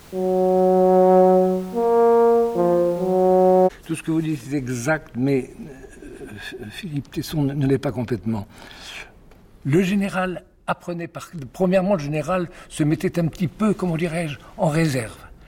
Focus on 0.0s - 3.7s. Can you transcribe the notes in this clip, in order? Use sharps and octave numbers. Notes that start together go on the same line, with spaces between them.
F#3
A#3
F3
F#3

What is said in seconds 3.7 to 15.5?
tout ce que vous dites est exact, mais euh, Philippe Tesson ne, ne l'est pas complètement. Le général apprenait par... Premièrement, le général se mettait un petit peu, comment dirais-je, en réserve.